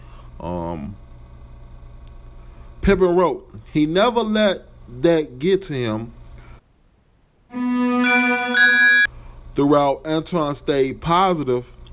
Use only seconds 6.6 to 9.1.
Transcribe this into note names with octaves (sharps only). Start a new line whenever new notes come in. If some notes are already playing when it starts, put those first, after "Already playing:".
B3
F#6 D7
F#6 G#6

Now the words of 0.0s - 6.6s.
Um, Pippen wrote, he never let that get to him.